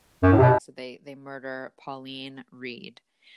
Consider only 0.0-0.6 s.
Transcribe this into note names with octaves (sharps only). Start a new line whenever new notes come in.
F#2
A2
C3
B2